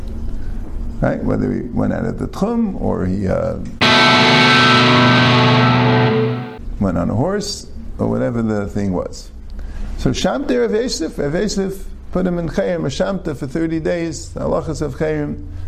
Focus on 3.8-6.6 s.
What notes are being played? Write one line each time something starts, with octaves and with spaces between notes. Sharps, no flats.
B2 A3